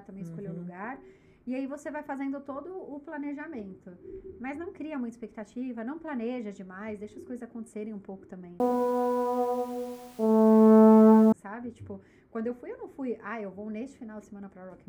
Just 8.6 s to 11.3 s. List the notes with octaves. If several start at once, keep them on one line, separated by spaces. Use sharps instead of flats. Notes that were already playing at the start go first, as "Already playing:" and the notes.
Already playing: B3
A3